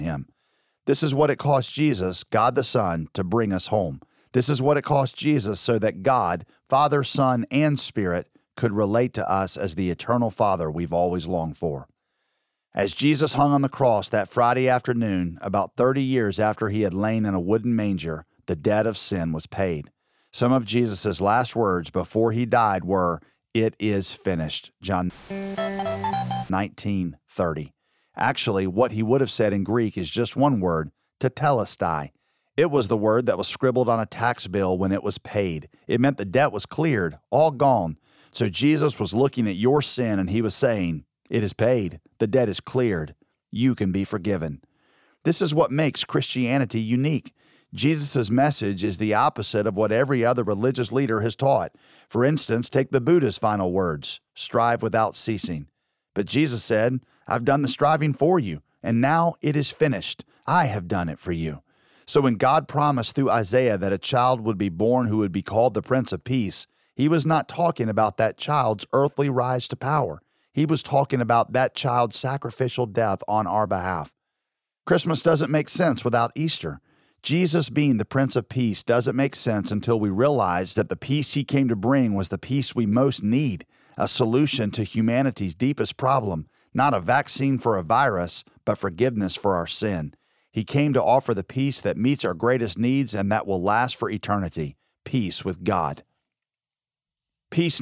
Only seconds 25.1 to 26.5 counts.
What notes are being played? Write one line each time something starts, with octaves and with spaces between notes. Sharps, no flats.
G3
G3 E5
G5
G2 E5
A5
B1 G5
G5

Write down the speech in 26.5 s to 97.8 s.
19, 30. Actually, what he would have said in Greek is just one word, tetelestai. It was the word that was scribbled on a tax bill when it was paid. It meant the debt was cleared, all gone. So Jesus was looking at your sin and he was saying, It is paid. The debt is cleared. You can be forgiven. This is what makes Christianity unique. Jesus' message is the opposite of what every other religious leader has taught. For instance, take the Buddha's final words strive without ceasing. But Jesus said, I've done the striving for you, and now it is finished. I have done it for you. So when God promised through Isaiah that a child would be born who would be called the Prince of Peace, he was not talking about that child's earthly rise to power. He was talking about that child's sacrificial death on our behalf. Christmas doesn't make sense without Easter. Jesus being the Prince of Peace doesn't make sense until we realize that the peace he came to bring was the peace we most need, a solution to humanity's deepest problem, not a vaccine for a virus, but forgiveness for our sin. He came to offer the peace that meets our greatest needs and that will last for eternity peace with God. Peace